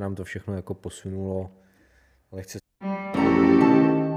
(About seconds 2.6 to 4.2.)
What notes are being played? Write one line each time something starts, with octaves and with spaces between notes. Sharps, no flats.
G3
A1 F2 F#4 G4 A4 A#5
D#3 A5